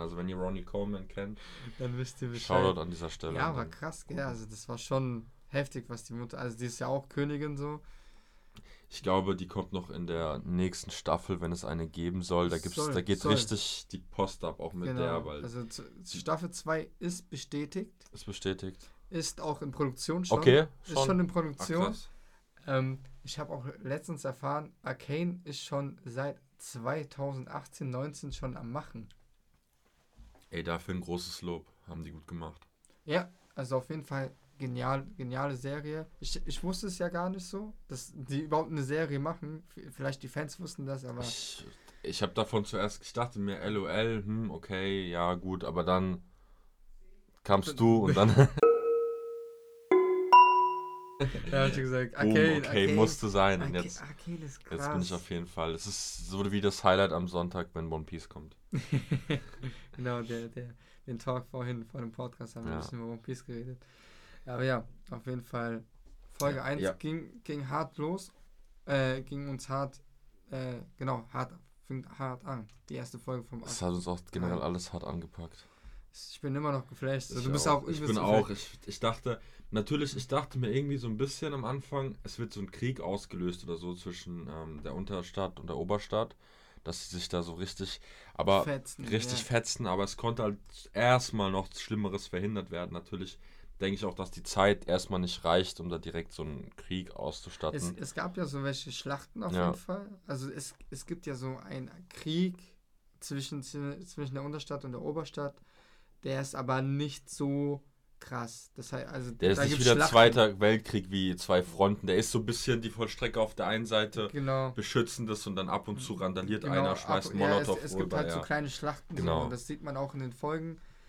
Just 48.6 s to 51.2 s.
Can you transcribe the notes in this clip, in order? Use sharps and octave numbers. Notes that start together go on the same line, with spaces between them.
A#4
F#4
B5